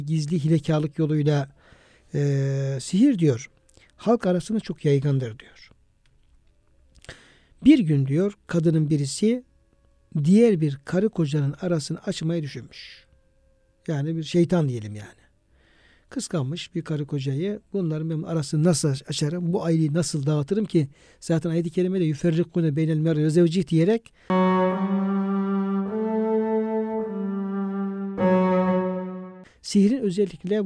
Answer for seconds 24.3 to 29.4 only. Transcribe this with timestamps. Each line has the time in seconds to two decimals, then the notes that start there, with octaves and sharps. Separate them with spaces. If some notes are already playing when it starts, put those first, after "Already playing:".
Already playing: F#3
24.74 G3
25.89 A3
27.03 G3
28.18 F#3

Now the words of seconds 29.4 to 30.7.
sihrin özellikle